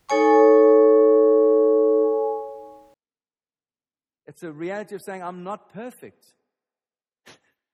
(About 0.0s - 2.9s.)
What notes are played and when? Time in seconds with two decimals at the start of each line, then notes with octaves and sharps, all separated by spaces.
0.09 D#4 A4 C#5 G#5 C#6